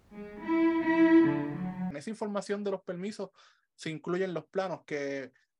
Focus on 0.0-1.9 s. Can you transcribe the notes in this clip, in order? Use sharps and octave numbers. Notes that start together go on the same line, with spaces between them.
G#3
E4
E4
D3
F#3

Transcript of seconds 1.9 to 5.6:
en esa información de los permisos se incluyen los planos que,